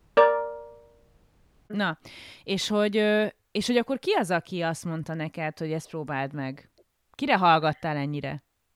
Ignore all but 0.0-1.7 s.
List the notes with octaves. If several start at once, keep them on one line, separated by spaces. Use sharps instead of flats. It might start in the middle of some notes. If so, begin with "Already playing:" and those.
A#4 D5